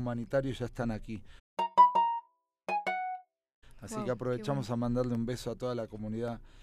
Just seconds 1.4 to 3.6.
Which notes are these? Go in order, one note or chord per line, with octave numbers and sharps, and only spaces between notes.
A#5
B5
A#5
G#5
F#5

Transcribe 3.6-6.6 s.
Así Wow, que aprovechamos bueno. a mandarle un beso a toda la comunidad